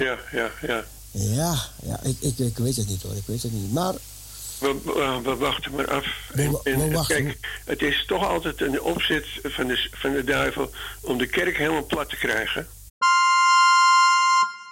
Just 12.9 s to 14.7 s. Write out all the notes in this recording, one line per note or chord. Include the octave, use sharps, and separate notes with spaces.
C6 F6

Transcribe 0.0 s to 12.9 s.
Ja, ja, ja. Ja, ja ik, ik, ik weet het niet hoor, ik weet het niet. Maar We, we, we wachten maar af. En- en wachten. Kijk, het is toch altijd een opzet van de, van de duivel om de kerk helemaal plat te krijgen.